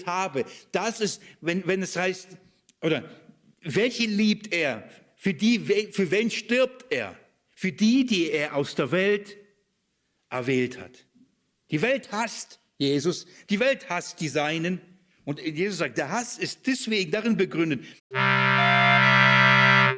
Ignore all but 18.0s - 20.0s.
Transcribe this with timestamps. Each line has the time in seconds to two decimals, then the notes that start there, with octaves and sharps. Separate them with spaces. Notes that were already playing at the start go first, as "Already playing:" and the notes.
18.13 C3 G3
18.57 F5
19.02 E5